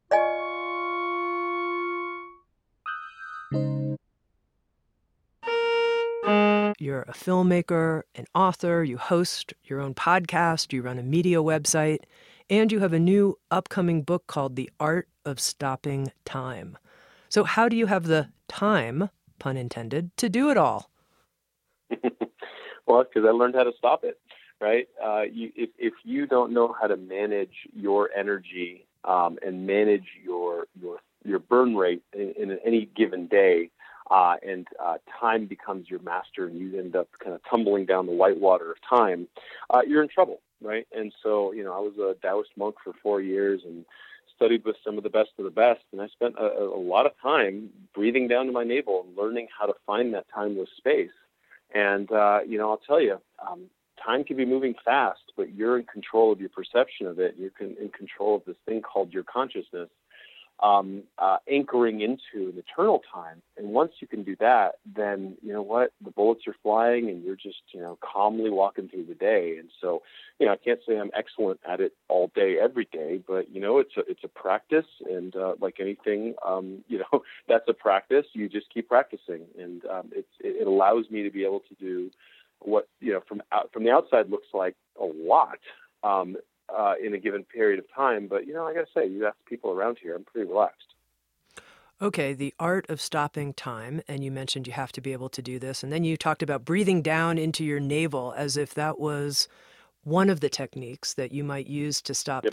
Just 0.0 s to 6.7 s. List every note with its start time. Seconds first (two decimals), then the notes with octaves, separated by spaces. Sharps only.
0.11 F4 D5 D#5 G#5 C#6
2.86 D#6 E6 F#6 G6
3.51 C#3 G#3 D#4 C5
5.44 A#4
6.24 G#3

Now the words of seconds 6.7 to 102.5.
You're a filmmaker, an author, you host your own podcast, you run a media website, and you have a new upcoming book called The Art of stopping time. So, how do you have the time, pun intended, to do it all? well, because I learned how to stop it, right? Uh, you, if, if you don't know how to manage your energy um, and manage your your your burn rate in, in any given day, uh, and uh, time becomes your master, and you end up kind of tumbling down the white water of time, uh, you're in trouble, right? And so, you know, I was a Taoist monk for four years, and studied with some of the best of the best, and I spent a, a lot of time breathing down to my navel and learning how to find that timeless space. And uh, you know, I'll tell you, um, time can be moving fast, but you're in control of your perception of it. You're in control of this thing called your consciousness um, uh, anchoring into an eternal time. And once you can do that, then you know what the bullets are flying, and you're just you know calmly walking through the day. And so, you know, I can't say I'm excellent at it all day, every day, but you know, it's a it's a practice, and uh, like anything, um, you know, that's a practice. You just keep practicing, and um, it's it allows me to be able to do what you know from out, from the outside looks like a lot um, uh, in a given period of time. But you know, I got to say, you ask people around here, I'm pretty relaxed. Okay, the art of stopping time, and you mentioned you have to be able to do this, and then you talked about breathing down into your navel as if that was one of the techniques that you might use to stop yep.